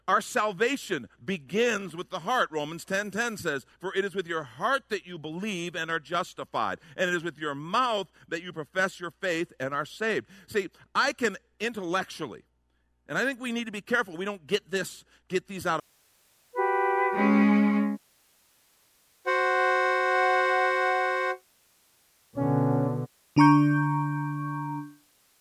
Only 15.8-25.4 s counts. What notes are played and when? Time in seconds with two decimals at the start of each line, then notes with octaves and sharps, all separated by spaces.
16.55 F#4 G4 B4
17.14 G#3 C#4
19.26 F#4 C5 F#5
22.37 B2 D3 C#4
23.36 D3 D4 A#5 C#6 G6